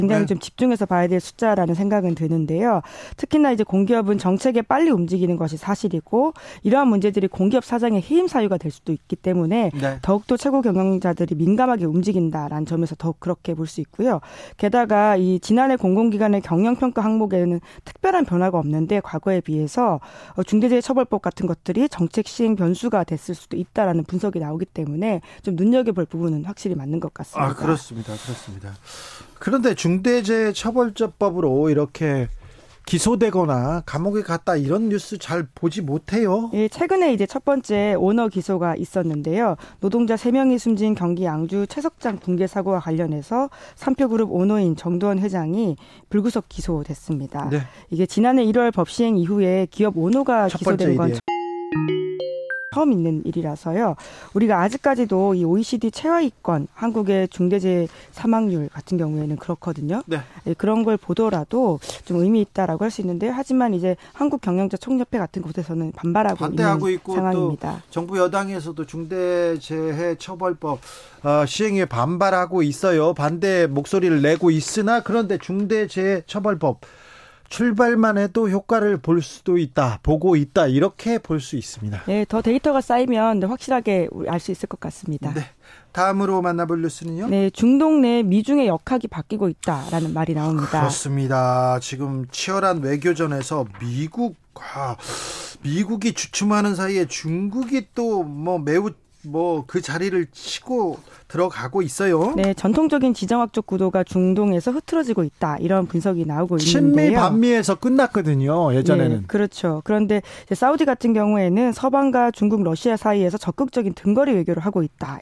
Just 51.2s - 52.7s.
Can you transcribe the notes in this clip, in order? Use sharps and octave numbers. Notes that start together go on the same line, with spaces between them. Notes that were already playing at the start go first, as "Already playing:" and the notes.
F4 G#5
D#3 D#4
F#4
C5
G6